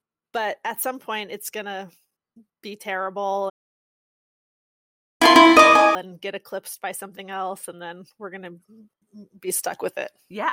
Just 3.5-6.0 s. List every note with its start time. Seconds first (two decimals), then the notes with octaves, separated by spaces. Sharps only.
5.21 E4 F4 C6
5.36 E4
5.57 D#5 D6
5.75 G#5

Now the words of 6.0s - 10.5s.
and get eclipsed by something else and then we're going to be stuck with it. Yeah,